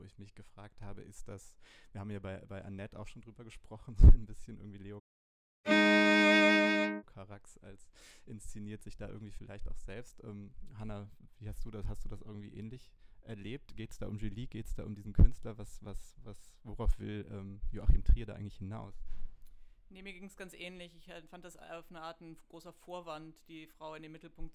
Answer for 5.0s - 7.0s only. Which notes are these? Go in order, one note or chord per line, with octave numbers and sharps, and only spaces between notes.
G#3 D#4